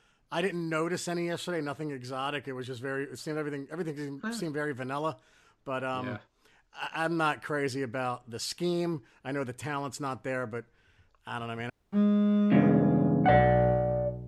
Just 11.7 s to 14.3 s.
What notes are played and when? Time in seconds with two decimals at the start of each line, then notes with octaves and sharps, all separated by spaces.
11.93 G#3
12.52 E2 G2 C#3
13.26 B1 D5 F#5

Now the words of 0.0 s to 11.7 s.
I didn't notice any yesterday, nothing exotic. It was just very, it seemed everything, everything seemed, seemed very vanilla. But um, Yeah. I, I'm not crazy about the scheme. I know the talent's not there, but I don't know, man.